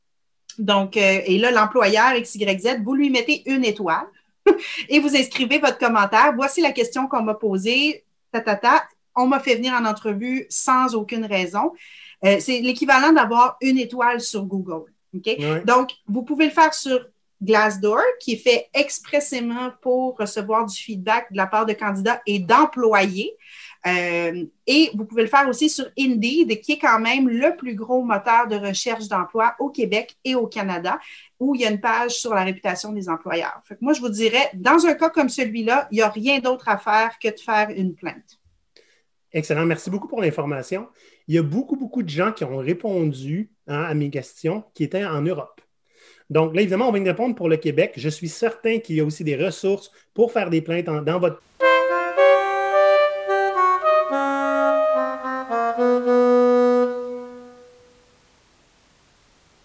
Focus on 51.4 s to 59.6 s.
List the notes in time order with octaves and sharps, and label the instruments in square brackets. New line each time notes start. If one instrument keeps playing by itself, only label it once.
[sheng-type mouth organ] E4 [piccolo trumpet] C5
[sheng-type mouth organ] F4
[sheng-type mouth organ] G4 [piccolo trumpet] C#5
[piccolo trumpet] D5
[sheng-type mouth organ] G4
F#4
[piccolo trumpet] D#5
[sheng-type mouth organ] C#4
[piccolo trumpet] D#5
[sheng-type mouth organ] C4
C4
A#3
B3
B3